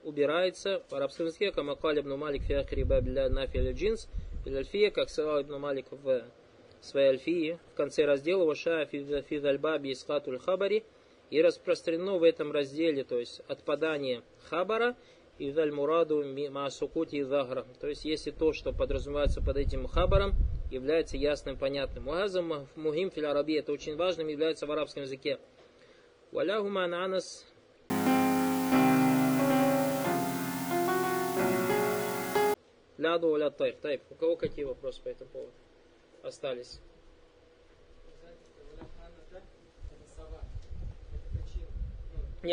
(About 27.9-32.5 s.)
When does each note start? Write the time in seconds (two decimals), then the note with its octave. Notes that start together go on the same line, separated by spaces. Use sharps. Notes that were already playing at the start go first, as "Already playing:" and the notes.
Already playing: G#2 F3 G#3 C4
28.06 C4
28.72 C2 C3 D#3 C4
29.39 C#4
29.50 C4
29.60 C#4
30.04 C#2 C3 F3 F4
30.71 F4
30.88 F#4
31.04 F#4
31.37 C2 A#2 F#3
31.70 G#4
32.35 G#4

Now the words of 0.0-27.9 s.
убирается в арабском языке, как Макаль ибн Малик фи бабля нафиль джинс, альфия, как сказал ибн Малик в своей альфии, в конце раздела Ваша фи дальбаби искатуль хабари, и распространено в этом разделе, то есть отпадание хабара, и даль мураду маасукути и. То есть, если то, что подразумевается под этим хабаром, является ясным, понятным. Уазам мухим фил араби, это очень важным является в арабском языке. Валяхума ананас